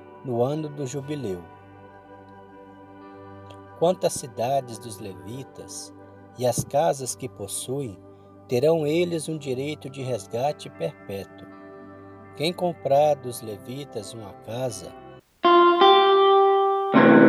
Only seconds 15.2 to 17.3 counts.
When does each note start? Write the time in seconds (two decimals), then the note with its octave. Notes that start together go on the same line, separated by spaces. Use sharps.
15.45 F4
15.81 G4
16.94 D2 C3 E3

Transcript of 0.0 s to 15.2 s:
no ano do jubileu. Quanto às cidades dos levitas e as casas que possuem, terão eles um direito de resgate perpétuo. Quem comprar dos levitas uma casa,